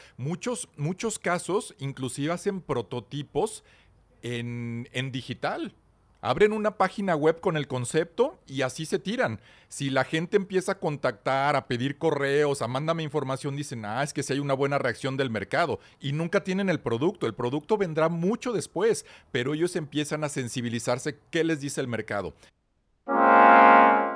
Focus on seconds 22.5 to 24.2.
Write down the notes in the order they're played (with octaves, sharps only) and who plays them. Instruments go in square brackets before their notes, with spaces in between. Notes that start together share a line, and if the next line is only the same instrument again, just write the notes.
[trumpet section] G#3 A#3 C4 C#4 F4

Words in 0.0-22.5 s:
Muchos, muchos casos inclusive hacen prototipos en, en digital. Abren una página web con el concepto y así se tiran. Si la gente empieza a contactar, a pedir correos, a mándame información, dicen, ah, es que si hay una buena reacción del mercado. Y nunca tienen el producto. El producto vendrá mucho después, pero ellos empiezan a sensibilizarse qué les dice el mercado.